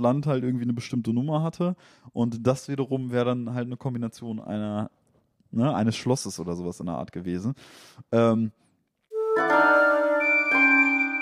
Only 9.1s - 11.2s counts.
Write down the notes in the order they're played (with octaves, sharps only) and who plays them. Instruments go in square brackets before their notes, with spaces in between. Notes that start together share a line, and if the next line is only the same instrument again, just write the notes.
[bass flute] A4
[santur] E4 F#5 D6 [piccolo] A6
[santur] D4 D#4 [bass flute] D5 [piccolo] F6
[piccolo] D7
[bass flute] C#4 [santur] G5 C6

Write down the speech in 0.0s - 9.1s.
Land halt irgendwie eine bestimmte Nummer hatte und das wiederum wäre dann halt eine Kombination einer, ne, eines Schlosses oder sowas in der Art gewesen. Ähm,